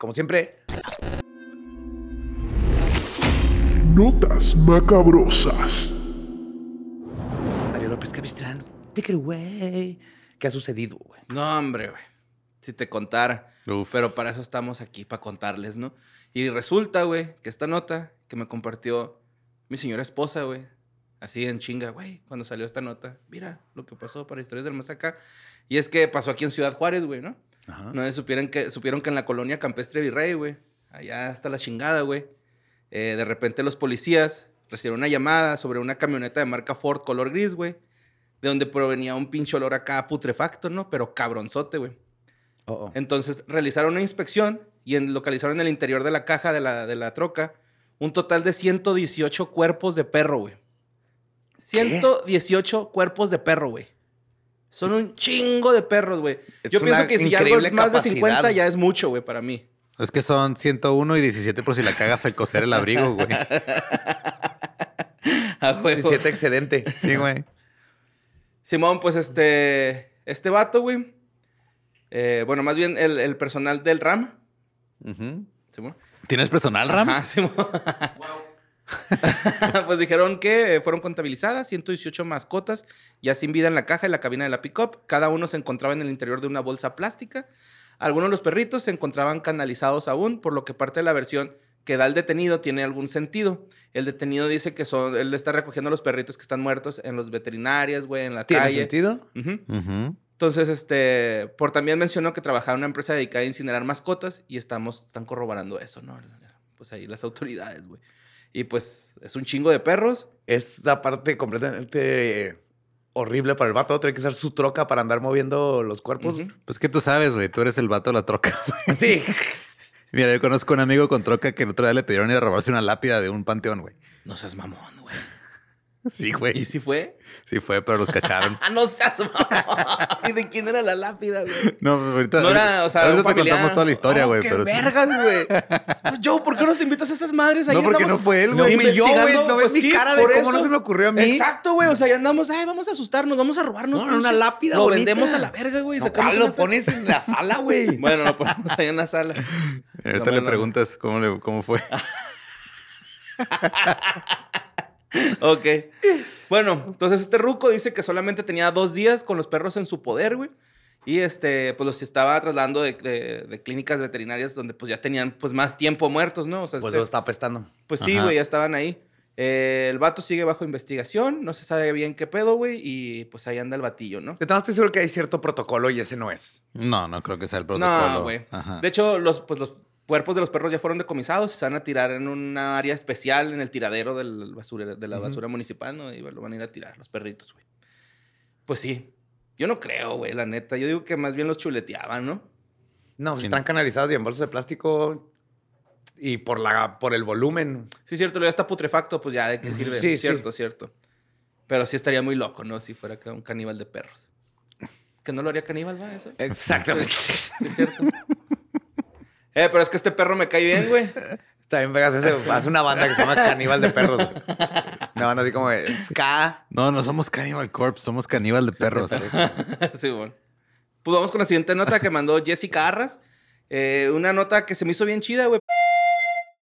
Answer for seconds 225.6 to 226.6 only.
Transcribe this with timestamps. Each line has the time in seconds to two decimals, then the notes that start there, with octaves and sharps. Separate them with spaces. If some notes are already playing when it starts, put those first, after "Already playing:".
225.68 F5